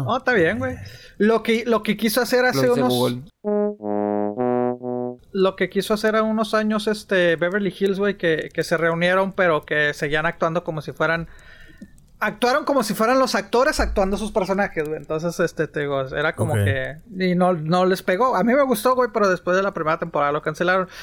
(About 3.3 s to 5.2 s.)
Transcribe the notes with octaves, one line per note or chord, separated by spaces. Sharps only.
G#3
G#2
B2
B2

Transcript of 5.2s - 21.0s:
Lo que quiso hacer a unos años, este, Beverly Hills, güey, que, que se reunieron, pero que seguían actuando como si fueran... Actuaron como si fueran los actores actuando sus personajes, güey. Entonces, este, te digo, era como que... Y no, no les pegó. A mí me gustó, güey, pero después de la primera temporada lo cancelaron.